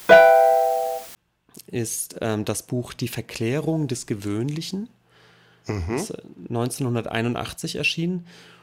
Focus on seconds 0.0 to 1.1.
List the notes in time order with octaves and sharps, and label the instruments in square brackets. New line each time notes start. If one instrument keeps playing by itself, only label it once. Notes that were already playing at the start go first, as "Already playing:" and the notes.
[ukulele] B4 E5 G5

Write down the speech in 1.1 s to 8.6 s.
ist ähm, das Buch Die Verklärung des Gewöhnlichen. Mhm. Das ist 1981 erschienen.